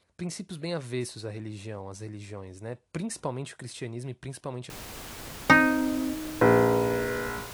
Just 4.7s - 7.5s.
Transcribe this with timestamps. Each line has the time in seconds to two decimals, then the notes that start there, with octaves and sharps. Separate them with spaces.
5.50 C4 D#4
6.41 A#1 B4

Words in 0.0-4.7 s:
Princípios bem avessos à religião, às religiões, né? Principalmente o cristianismo e principalmente